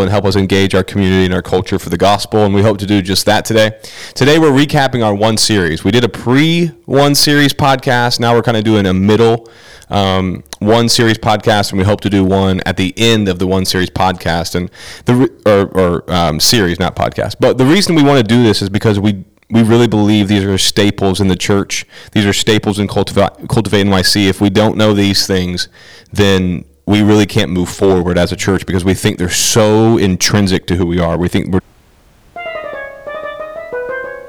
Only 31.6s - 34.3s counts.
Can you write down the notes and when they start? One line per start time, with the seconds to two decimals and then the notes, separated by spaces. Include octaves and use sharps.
32.36 F5
32.46 E5
32.55 D#5
32.64 D5
32.73 C#5
33.07 D5
33.15 D#5
33.23 D5
33.40 D#5
33.56 E5
33.73 B4
33.89 C5
34.04 C#5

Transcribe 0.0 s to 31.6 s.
and help us engage our community and our culture for the gospel. And we hope to do just that today. Today we're recapping our one series. We did a pre one series podcast. Now we're kind of doing a middle um, one series podcast, and we hope to do one at the end of the one series podcast and the or, or um, series, not podcast. But the reason we want to do this is because we we really believe these are staples in the church. These are staples in Cultivate, Cultivate NYC. If we don't know these things, then we really can't move forward as a church because we think they're so intrinsic to who we are. We think we're